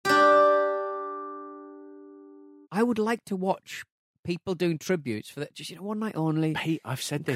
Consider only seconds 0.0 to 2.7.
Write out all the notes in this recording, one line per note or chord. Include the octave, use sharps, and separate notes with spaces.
D4 G4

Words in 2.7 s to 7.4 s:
I would like to watch people doing tributes for that. Just you know, one night only. Pete, I've said this.